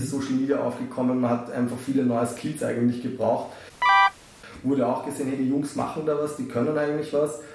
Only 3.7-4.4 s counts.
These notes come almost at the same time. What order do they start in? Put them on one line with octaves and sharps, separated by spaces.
B5 D6 G5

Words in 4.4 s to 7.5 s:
wurde auch gesehen, hey, die Jungs machen da was, die können eigentlich was.